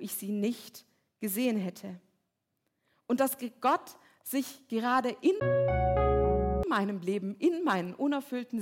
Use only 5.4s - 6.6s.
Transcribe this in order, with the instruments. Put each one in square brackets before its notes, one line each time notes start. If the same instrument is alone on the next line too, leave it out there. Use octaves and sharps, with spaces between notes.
[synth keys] B2 C#5
C#2 F#5
C#2 G#4
F#3